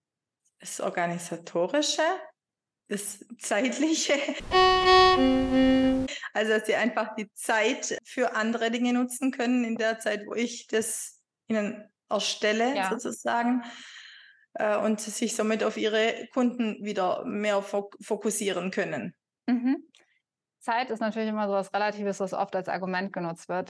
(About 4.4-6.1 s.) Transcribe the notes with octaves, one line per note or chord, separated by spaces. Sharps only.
F#4
F#4
C4
C4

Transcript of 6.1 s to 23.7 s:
also dass sie einfach die Zeit für andere Dinge nutzen können in der Zeit, wo ich das ihnen erstelle, ja. sozusagen äh, und sich somit auf ihre Kunden wieder mehr fokussieren können. Mhm. Zeit ist natürlich immer so was Relatives, was oft als Argument genutzt wird.